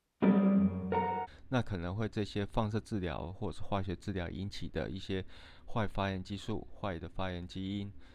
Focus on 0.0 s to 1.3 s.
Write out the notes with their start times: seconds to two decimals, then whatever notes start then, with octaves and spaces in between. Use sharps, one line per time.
0.22 F#3 G3 C4 G#4 A#4 D5
0.57 F#2
0.92 A#4 F#5 A#5